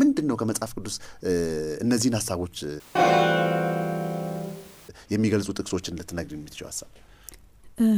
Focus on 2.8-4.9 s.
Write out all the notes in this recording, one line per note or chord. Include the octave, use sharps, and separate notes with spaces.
E3 G3 A3 C4 F4 F#4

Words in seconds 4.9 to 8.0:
የሚገልጹ ጥቅሶችን ልትነግር የምትችው ሀሳብ?